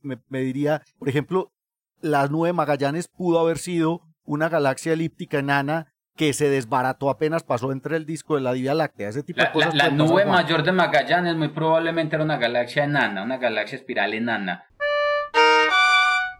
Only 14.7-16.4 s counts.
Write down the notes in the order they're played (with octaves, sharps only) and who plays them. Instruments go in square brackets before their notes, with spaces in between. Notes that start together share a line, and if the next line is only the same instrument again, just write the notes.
[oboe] D5
[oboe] D#4 [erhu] A#4
[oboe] F#5 [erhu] D6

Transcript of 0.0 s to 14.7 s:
me, diría, por ejemplo, la nube Magallanes pudo haber sido una galaxia elíptica enana que se desbarató apenas pasó entre el disco de la Vía Láctea, ese tipo la, de cosas. La, nube mayor de Magallanes muy probablemente era una galaxia enana, una galaxia espiral enana.